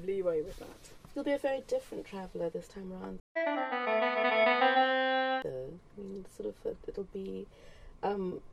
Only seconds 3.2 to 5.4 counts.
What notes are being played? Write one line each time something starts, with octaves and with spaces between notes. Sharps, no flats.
E4
D4
C4
B3
A3
B3
A3
B3
A3
B3
C4
C4